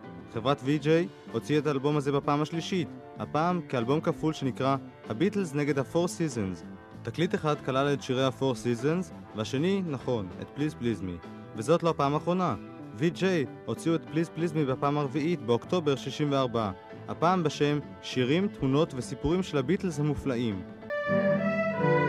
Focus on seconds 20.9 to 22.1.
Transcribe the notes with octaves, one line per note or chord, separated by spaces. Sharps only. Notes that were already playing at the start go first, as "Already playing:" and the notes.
Already playing: D5
G#2 D#3 G3 A#3
E5
D3 F3 B4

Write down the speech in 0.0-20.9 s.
חברת VJ הוציאה את האלבום הזה בפעם השלישית, הפעם כאלבום כפול שנקרא הביטלס נגד ה-Four Seasons. תקליט אחד כלל את שירי ה-Four Seasons, והשני, נכון, את Please Please Me. וזאת לא הפעם האחרונה. VJ הוציאו את Please Please Me בפעם הרביעית באוקטובר 64, הפעם בשם שירים, תמונות וסיפורים של הביטלס המופלאים.